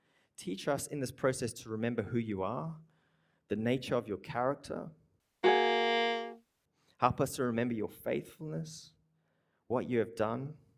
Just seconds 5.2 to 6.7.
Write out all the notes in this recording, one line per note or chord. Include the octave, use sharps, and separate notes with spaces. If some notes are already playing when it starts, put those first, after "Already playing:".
A#3 F#4 G#4 F#5